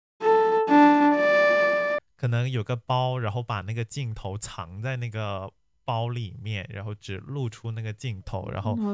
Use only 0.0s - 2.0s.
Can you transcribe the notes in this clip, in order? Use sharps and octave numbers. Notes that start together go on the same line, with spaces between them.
A4
D4
D5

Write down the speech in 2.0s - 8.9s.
可能有个包，然后把那个镜头藏在那个。包里面，然后只露出那个镜头，然后